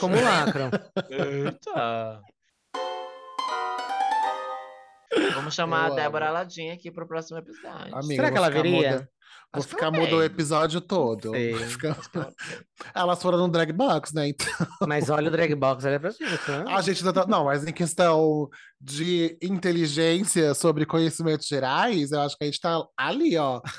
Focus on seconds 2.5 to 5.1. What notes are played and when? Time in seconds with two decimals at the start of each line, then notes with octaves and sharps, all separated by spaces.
2.74 F#4 A4 C5 C6
3.39 C6
3.48 F#4 A#4 D#5 B5
3.78 F#5
3.89 G5
4.00 G#5
4.11 A5
4.23 G4 C5 D#5 A#5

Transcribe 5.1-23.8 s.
Vamos chamar Eu a Débora amo. Aladim aqui pro próximo episódio. Amiga, Será que ela viria? muda. Vou Acho ficar muda o episódio todo. ficar- Elas foram no drag box, né? Então, Mas olha o drag box, olha pra gente, né? a gente ainda tá... Não, mas em questão de inteligência sobre conhecimentos gerais, eu acho que a gente tá ali, ó.